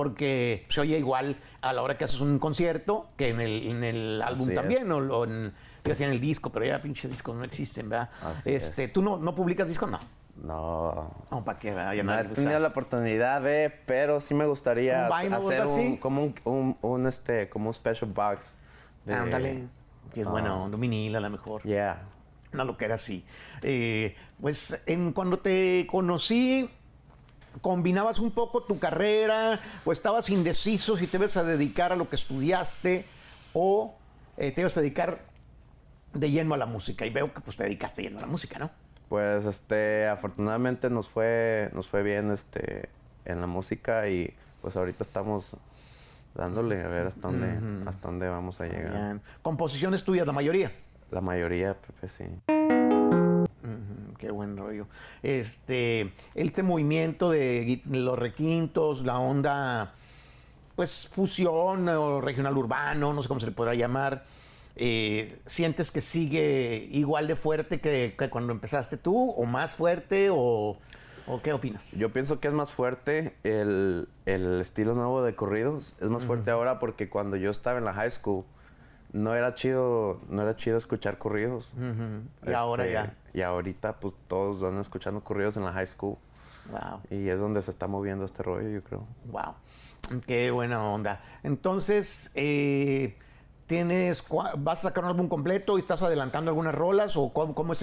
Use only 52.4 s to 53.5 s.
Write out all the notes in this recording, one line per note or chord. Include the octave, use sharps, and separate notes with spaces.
D#4
B3
G#4
F3